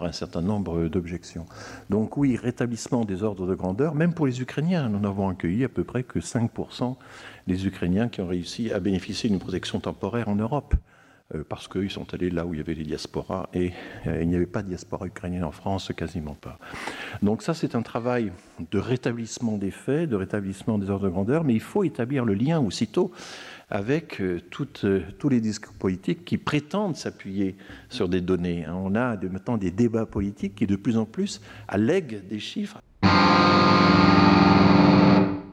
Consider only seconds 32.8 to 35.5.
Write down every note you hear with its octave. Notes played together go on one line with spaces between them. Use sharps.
G2 F3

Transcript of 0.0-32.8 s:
à un certain nombre d'objections. Donc, oui, rétablissement des ordres de grandeur, même pour les Ukrainiens. Nous n'avons accueilli à peu près que 5% des Ukrainiens qui ont réussi à bénéficier d'une protection temporaire en Europe, euh, parce qu'ils sont allés là où il y avait les diasporas, et euh, il n'y avait pas de diaspora ukrainienne en France, quasiment pas. Donc ça, c'est un travail de rétablissement des faits, de rétablissement des ordres de grandeur, mais il faut établir le lien aussitôt avec euh, toutes, tous les discours politiques qui prétendent s'appuyer sur des données. Hein. On a maintenant des débats politiques qui de plus en plus allèguent des chiffres,